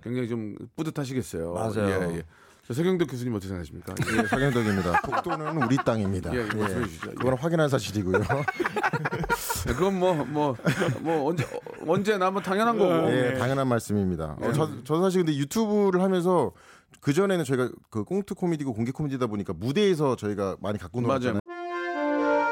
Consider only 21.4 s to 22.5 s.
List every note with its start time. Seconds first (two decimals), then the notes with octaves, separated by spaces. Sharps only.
21.48 F4
21.71 C5
21.95 D4
22.18 A#4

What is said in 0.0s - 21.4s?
굉장히 좀 뿌듯하시겠어요. 맞아요. 예, 예. 저 서경덕 교수님 어떻게 생각하십니까? 예, 서경덕입니다. 복도는 우리 땅입니다. 예, 예, 말씀해 주시죠. 그건 확인한 사실이고요. 예, 그건 뭐, 뭐, 뭐, 언제, 언제나 뭐 당연한 거고. 예, 당연한 말씀입니다. 어, 저, 저 사실 근데 유튜브를 하면서 그 전에는 저희가 그 꽁트 코미디고 공개 코미디다 보니까 무대에서 저희가 많이 갖고 놀았잖아요.